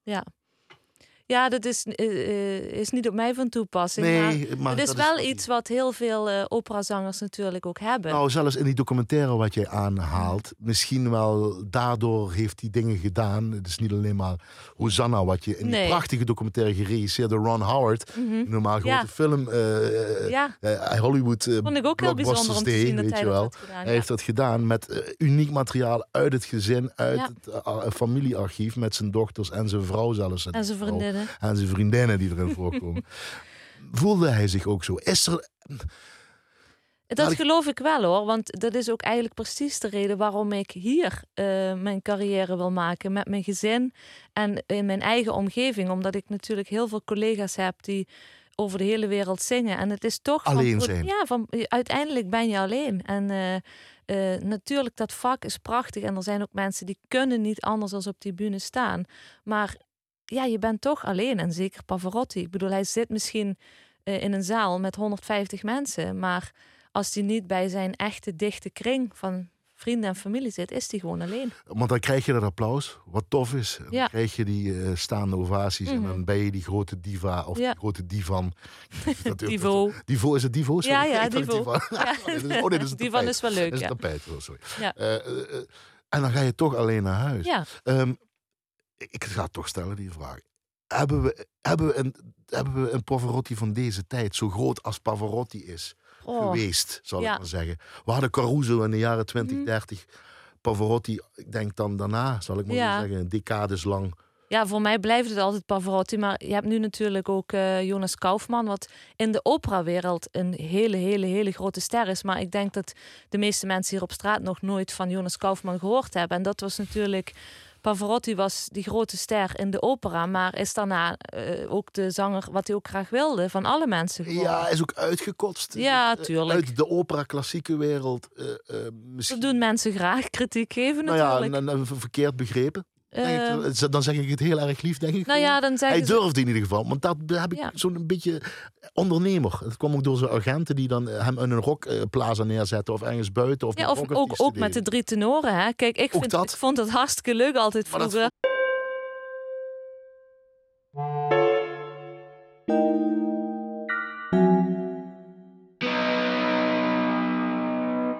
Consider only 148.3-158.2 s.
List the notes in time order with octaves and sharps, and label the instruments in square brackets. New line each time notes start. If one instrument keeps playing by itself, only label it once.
[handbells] C5
[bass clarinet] D3
[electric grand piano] F4 A4 C#5
[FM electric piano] A3 D#4 E4 A#4 D#5 G5
D6 F6 F#6 A#6 B6
F3 F#3 C4 F#4 E5 G#5
[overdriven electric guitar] B3 D#4